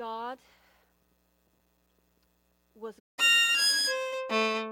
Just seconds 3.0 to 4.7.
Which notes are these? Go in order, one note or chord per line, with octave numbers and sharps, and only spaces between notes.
F6 A#6
G#6
C5
A3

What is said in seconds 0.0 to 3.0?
God was